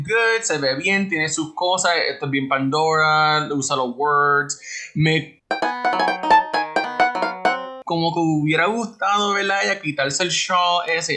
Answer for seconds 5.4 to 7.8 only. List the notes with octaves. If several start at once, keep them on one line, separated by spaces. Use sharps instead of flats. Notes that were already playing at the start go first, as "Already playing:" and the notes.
G5
B3 G#5
F#5
F#3
G#5
G5
D#4
A5
D#3 G#5
G5
B3
F#5
F#3
F5
C4 F#5